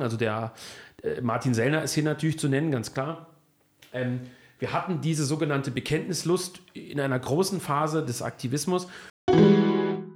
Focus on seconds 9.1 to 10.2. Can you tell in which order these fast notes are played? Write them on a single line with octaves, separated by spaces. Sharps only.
F#4 E3 G#3 G3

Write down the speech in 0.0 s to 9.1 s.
Also der äh, Martin Sellner ist hier natürlich zu nennen, ganz klar. Ähm, wir hatten diese sogenannte Bekenntnislust in einer großen Phase des Aktivismus